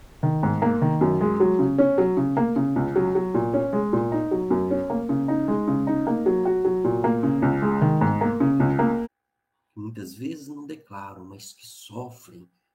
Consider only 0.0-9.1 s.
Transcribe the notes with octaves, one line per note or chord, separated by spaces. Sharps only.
D#3
G#2
A#3
D#3
F#2
G#3
F#3
C#3
C#4
F#3
C#3
A#3
C#3
C#2
F#3
F#3
A#2
C#4
G#3
A#2
D#4
F#3
F#2
C#4
A#3
C#3
D#4
G#3
C#3
D#4
A#3
F#3
F#4
F#3
A#2
A#3
C#3
C#2
G#3
D#3
G#2
A#3
C#3
C#2
A#3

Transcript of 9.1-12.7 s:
que muitas vezes não declaram, mas que sofrem,